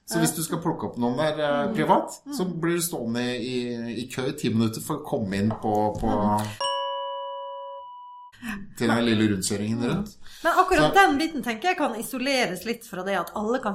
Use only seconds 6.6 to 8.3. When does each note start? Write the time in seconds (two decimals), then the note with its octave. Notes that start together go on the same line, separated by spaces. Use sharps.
6.61 C#5 B5 F#7